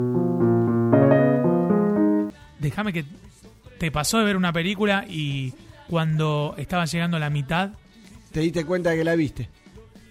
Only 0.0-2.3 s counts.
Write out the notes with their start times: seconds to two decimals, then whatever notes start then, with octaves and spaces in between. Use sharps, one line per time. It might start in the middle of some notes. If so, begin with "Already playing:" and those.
Already playing: B2
0.14 F3
0.40 A#2
0.67 A#2
0.92 C#3 D#5
1.02 C#5
1.11 D#5
1.19 B3
1.44 F3
1.70 G#3
1.96 D#4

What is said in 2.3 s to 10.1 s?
Déjame que. ¿Te pasó de ver una película y cuando estaba llegando a la mitad, Te diste cuenta de que la viste.